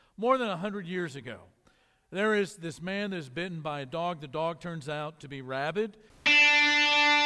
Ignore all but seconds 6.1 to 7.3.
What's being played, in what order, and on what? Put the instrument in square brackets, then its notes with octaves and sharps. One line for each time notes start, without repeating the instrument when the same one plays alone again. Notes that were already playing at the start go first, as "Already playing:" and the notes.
[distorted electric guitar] D4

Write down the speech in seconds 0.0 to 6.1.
More than a 100 years ago, there is this man that's bitten by a dog. The dog turns out to be rabid.